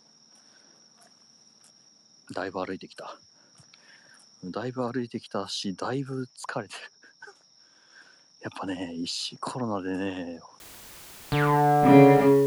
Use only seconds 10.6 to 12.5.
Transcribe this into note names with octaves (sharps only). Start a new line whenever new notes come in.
D3
C#3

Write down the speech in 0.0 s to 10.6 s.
だいぶ歩いてきた。だいぶ歩いてきたし、だいぶ疲れてる。やっぱね、一コロナでね、